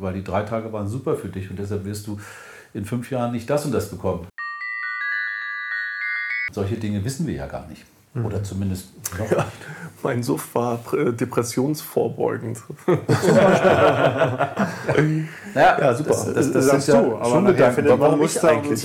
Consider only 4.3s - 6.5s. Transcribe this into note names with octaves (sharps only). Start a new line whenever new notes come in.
D6 A#6
B6
F#6 A#6
G#6
A6
F#6
G#6
F#6 A#6
C7
F#6
B6 C#7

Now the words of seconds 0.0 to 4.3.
weil die drei Tage waren super für dich und deshalb wirst du in fünf Jahren nicht das und das bekommen.